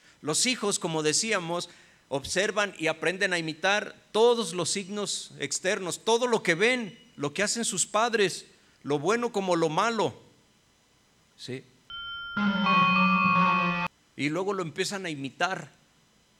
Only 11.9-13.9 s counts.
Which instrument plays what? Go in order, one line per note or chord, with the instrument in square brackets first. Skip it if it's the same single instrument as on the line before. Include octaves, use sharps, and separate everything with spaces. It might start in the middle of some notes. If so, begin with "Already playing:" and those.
Already playing: [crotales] F6
[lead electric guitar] G#3 [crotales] F6
[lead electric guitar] G3
F#3
[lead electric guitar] G3 [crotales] C#6
[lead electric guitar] F3
F#3
[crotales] D6
[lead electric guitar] F3
F#3
F3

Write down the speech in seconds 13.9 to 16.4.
Y luego lo empiezan a imitar.